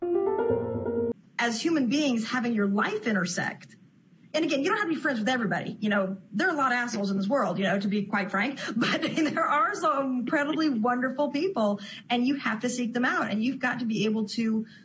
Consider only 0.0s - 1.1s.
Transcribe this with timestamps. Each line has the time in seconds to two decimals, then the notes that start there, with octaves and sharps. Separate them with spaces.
0.02 F4
0.14 G4
0.26 A4
0.38 A#4
0.49 A#2 C5
0.74 A#2
0.85 A#4
0.97 A#3